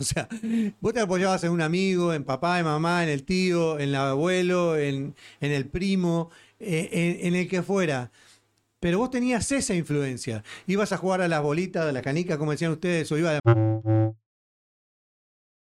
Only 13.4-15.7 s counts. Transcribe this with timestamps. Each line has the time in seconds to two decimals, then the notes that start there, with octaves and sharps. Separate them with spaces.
13.46 A#2
13.54 A2
13.84 A2